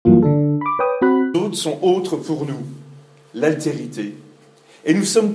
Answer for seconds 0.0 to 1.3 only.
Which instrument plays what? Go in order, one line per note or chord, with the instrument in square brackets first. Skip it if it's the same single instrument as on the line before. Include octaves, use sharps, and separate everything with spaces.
[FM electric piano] G2 E3 F#3 A#3 F4
D3 D4 A4
B5 D6
B4 C#5 G5 D#6
C4 F#4 B5 F#6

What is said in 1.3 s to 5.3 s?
autres sont autres pour nous. L'altérité. Et nous sommes